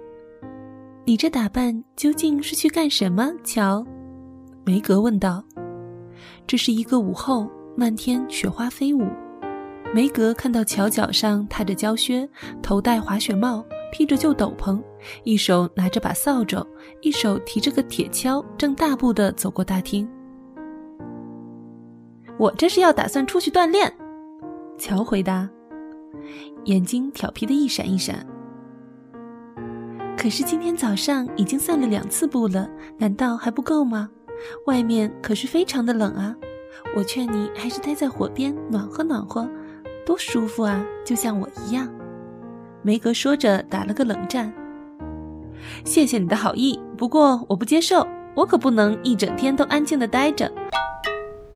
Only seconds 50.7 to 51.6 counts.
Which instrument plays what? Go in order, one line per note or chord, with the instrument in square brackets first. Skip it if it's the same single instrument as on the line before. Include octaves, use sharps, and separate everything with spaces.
[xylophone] E5 G5 A#5 D6 F#6
G#4 E5 D#6 A#6 B6 F#7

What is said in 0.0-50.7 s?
你这打扮究竟是去干什么？乔，梅格问道。这是一个午后，漫天雪花飞舞。梅格看到乔脚上踏着胶靴，头戴滑雪帽，披着旧斗篷，一手拿着把扫帚，一手提着个铁锹，正大步地走过大厅。我这是要打算出去锻炼，乔回答。眼睛调皮的一闪一闪。可是今天早上已经散了两次步了，难道还不够吗？外面可是非常的冷啊！我劝你还是待在火边暖和暖和，多舒服啊！就像我一样。梅格说着打了个冷战。谢谢你的好意，不过我不接受，我可不能一整天都安静的待着。